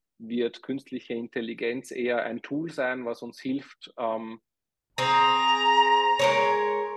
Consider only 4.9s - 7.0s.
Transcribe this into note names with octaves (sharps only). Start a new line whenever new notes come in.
C4 G#4 A#5
G#3 A#4 C#5